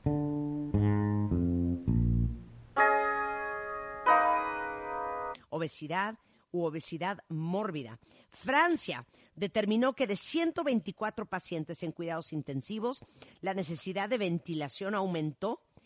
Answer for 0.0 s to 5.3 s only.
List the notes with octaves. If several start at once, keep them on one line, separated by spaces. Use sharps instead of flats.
D3
G#2
F2
A#1
C#4 G#4 D#5
A#3 D#4 B4